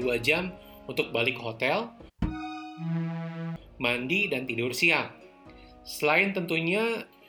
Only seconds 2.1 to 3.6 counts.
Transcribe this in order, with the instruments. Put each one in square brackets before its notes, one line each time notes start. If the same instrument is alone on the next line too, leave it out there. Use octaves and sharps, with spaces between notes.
[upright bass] D#4 [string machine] F#5 D#6
[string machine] E3